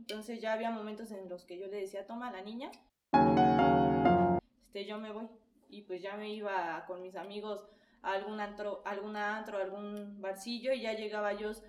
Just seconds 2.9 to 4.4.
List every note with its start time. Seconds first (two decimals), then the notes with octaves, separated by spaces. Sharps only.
3.13 D#2 C#3 F#3 G#5
3.37 F#5
3.59 D#2 C#3 F#3 F5
4.05 F#2 F3 F5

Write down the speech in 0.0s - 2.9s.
Entonces ya había momentos en los que yo le decía, toma la niña,